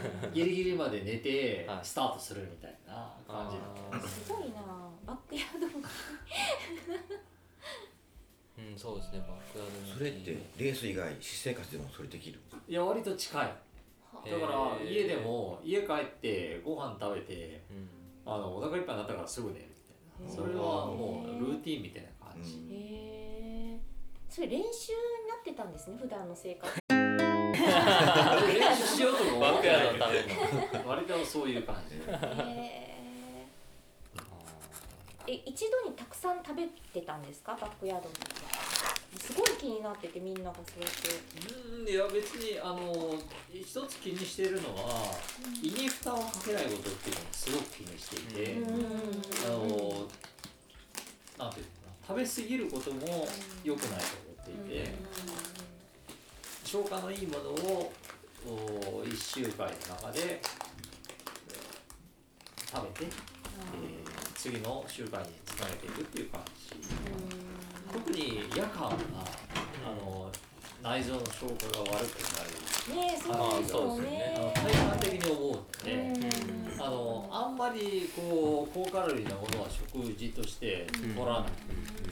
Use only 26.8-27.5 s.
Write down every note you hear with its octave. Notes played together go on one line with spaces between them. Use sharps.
G#2 C4
E4